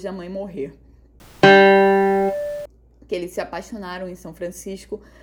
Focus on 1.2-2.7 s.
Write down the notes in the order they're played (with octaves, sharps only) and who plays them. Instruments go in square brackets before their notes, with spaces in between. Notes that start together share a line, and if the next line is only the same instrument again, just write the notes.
[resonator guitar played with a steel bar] G3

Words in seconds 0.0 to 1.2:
da mãe morrer.